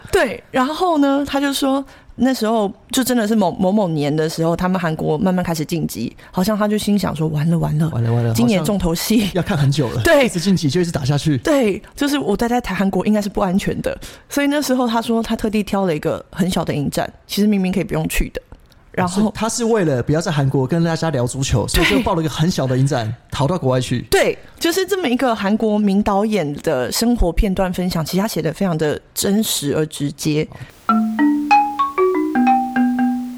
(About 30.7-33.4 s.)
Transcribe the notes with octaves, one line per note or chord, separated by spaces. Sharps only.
A3
D4
G#5
C#6
F#4
D#4
B3
G5
B3
B3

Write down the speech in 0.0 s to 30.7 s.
对，然后呢，他就说。那时候就真的是某某某年的时候，他们韩国慢慢开始晋级，好像他就心想说：完了完了完了完了，今年重头戏 要看很久了，对，一直晋级就一直打下去，对，就是我待在台韩国应该是不安全的，所以那时候他说他特地挑了一个很小的影展，其实明明可以不用去的，然后他是为了不要在韩国跟大家聊足球，所以就报了一个很小的影展，逃到国外去，对，就是这么一个韩国名导演的生活片段分享，其实他写的非常的真实而直接。